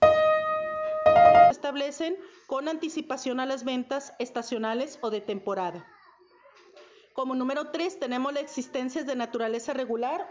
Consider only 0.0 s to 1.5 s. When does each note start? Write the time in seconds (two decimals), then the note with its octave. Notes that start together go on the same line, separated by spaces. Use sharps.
0.02 D#5
1.06 D#5
1.16 F5
1.25 D#5
1.35 F5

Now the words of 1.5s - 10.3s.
establecen con anticipación a las ventas estacionales o de temporada. Como número tres tenemos las existencias de naturaleza regular